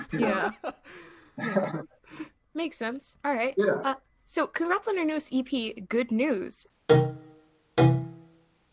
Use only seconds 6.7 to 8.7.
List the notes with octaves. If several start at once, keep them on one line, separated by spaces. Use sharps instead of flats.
D#3
E3